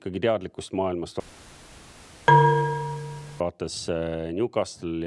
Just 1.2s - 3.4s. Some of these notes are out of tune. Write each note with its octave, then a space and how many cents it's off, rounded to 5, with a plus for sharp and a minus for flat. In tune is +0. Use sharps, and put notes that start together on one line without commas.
D3 -20 B5 +0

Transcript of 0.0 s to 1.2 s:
ikkagi teadlikust maailmast